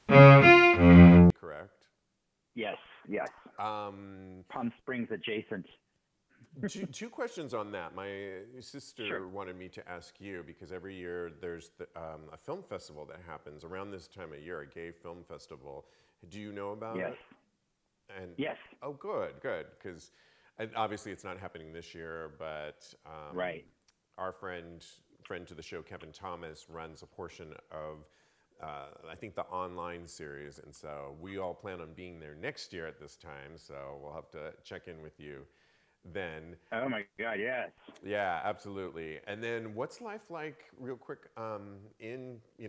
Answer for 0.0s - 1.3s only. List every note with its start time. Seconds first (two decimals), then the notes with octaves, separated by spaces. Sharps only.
0.11 C#3
0.44 F4
0.77 F2